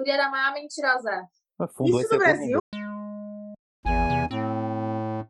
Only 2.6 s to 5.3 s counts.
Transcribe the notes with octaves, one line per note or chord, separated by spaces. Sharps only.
G#3
G#1 E2 G#5
C3
A2 C4